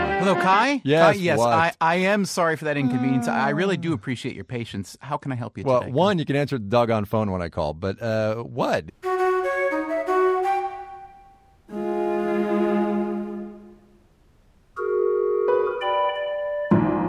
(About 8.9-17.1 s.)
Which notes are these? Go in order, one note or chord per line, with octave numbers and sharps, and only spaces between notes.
F#4
F#4
C#5
D#4
E5
F#4
G5
G#3 F4
F#4 G#4 A#4
B4
D5 G5 B5
D5
A#1 D#4 F4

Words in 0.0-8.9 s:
on. Hello, Kai. Yes, Kai, yes. what? I, I am sorry for that inconvenience. I really do appreciate your patience. How can I help you Well, today? one, you can answer the doggone phone when I call, but uh, what?